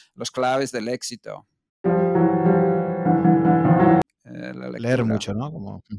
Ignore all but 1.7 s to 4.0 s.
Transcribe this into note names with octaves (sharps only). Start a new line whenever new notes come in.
F3 G3
E3 F#3
F3 G3
D3 E3
D3 E3
D3 E3
D#3 F3
E3 F#3